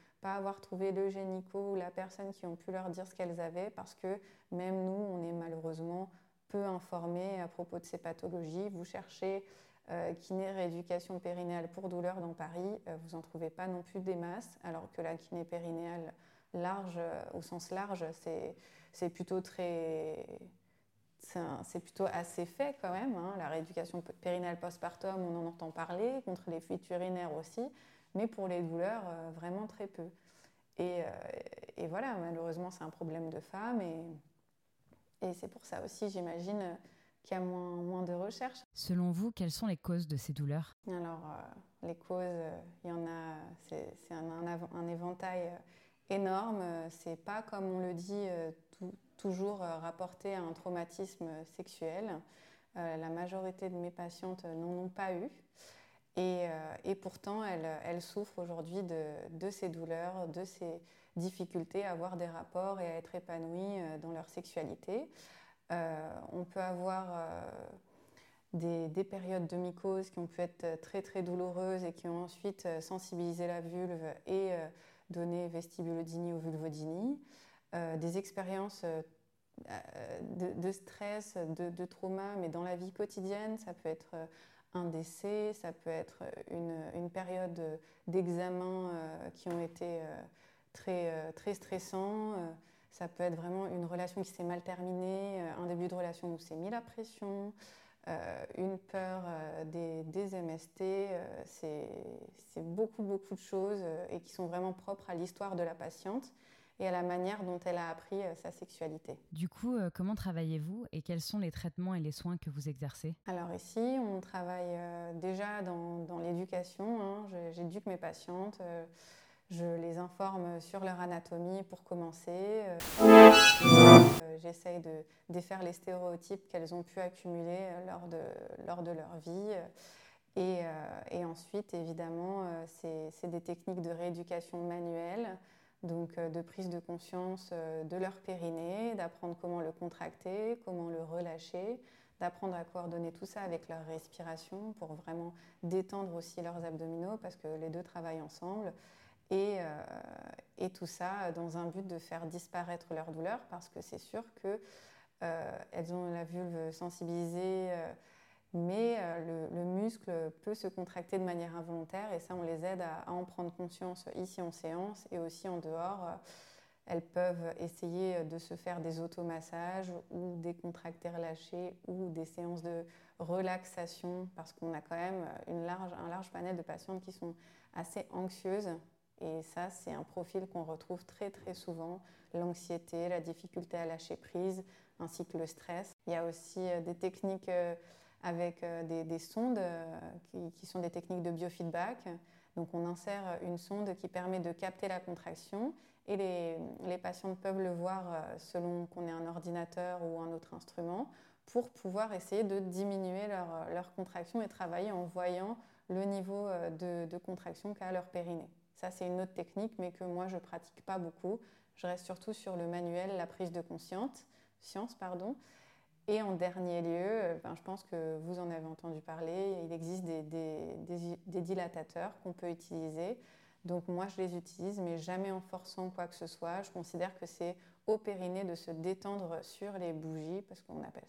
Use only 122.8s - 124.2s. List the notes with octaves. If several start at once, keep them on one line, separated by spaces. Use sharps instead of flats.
A3 C4 E4 G#4 A4
G#5 E6 F#6
A#2 C#3 E3 F3 B3 D6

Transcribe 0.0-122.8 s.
pas avoir trouvé le génico ou la personne qui ont pu leur dire ce qu'elles avaient parce que même nous, on est malheureusement peu informés à propos de ces pathologies. Vous cherchez euh, kiné rééducation périnéale pour douleur dans Paris, euh, vous n'en trouvez pas non plus des masses, alors que la kiné périnéale large, euh, au sens large, c'est plutôt très. C'est plutôt assez fait quand même. Hein. La rééducation périnéale postpartum, on en entend parler, contre les fuites urinaires aussi, mais pour les douleurs, vraiment très peu. Et, et voilà, malheureusement, c'est un problème de femmes, et, et c'est pour ça aussi, j'imagine qu'il y a moins, moins de recherches. Selon vous, quelles sont les causes de ces douleurs? Alors, euh, les causes, euh, il y en a, c'est un, un, éventail euh, énorme. C'est pas, comme on le dit, toujours rapporté à un traumatisme sexuel. la majorité de mes patientes n'en ont pas eu. Et, et pourtant, elles, elles souffrent aujourd'hui de, de, ces douleurs, de ces difficultés à avoir des rapports et à être épanouies dans leur sexualité. Euh, on peut avoir des, périodes de mycose qui ont pu être très très douloureuses et qui ont ensuite sensibilisé la vulve et donné vestibulodynie ou vulvodynie. des expériences de, stress, de, trauma, mais dans la vie quotidienne, ça peut être un décès, ça peut être une, période d'examen euh, qui ont été euh, très, euh, très stressants. Ça peut être vraiment une relation qui s'est mal terminée, un début de relation où c'est mis la pression, une peur des, des, MST. c'est beaucoup, beaucoup de choses et qui sont vraiment propres à l'histoire de la patiente et à la manière dont elle a appris euh, sa sexualité. Du coup, euh, comment travaillez-vous et quels sont les traitements et les soins que vous exercez? Alors ici, on travaille euh, déjà dans, dans l'éducation. Hein. J'éduque mes patientes. Je les informe sur leur anatomie pour commencer.